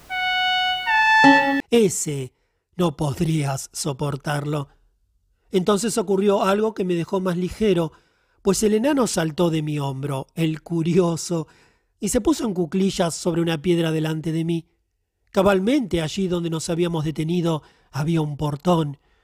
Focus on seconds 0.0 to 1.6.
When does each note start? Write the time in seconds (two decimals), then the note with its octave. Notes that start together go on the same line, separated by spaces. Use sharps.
0.12 F#5
0.88 A5
1.24 C#4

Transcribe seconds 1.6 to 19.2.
Ese no podrías soportarlo. Entonces ocurrió algo que me dejó más ligero, pues el enano saltó de mi hombro, el curioso, y se puso en cuclillas sobre una piedra delante de mí. Cabalmente allí donde nos habíamos detenido había un portón.